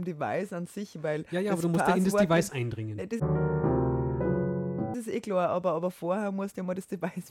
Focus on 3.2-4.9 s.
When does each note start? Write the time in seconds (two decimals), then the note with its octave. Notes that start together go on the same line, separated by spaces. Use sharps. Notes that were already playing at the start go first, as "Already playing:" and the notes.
Already playing: D#2 D3 F#3
3.35 A#4
3.63 D2 C3 F3
4.21 F#2 C#3 F3 B4
4.78 A2